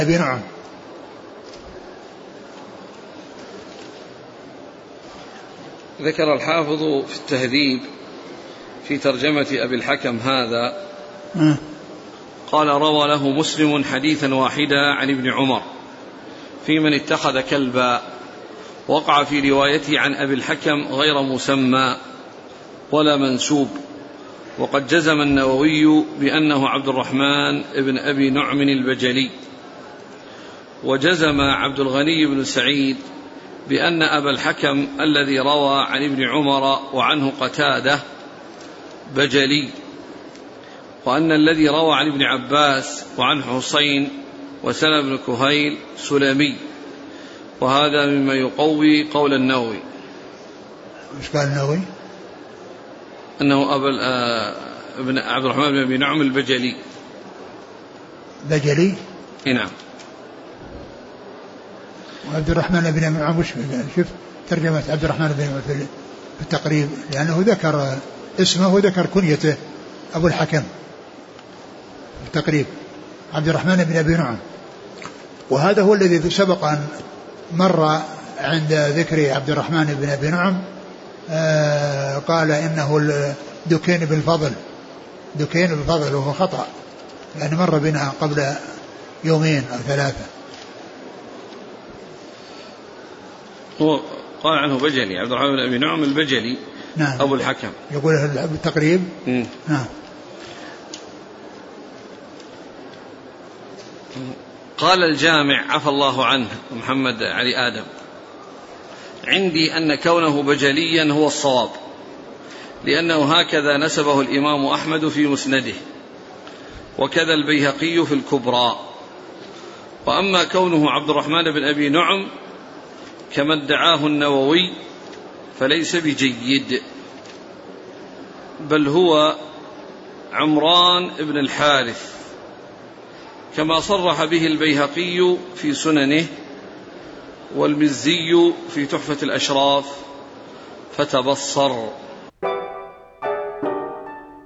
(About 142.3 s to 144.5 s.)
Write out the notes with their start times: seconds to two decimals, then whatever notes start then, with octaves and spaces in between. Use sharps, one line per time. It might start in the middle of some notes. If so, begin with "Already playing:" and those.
142.43 G4 B4 C#5 E5 F#5 D6
143.22 G#4 D5 E5 F#5 A5 D6
143.63 D4 F#4 G4 A#4 D#5
144.06 A5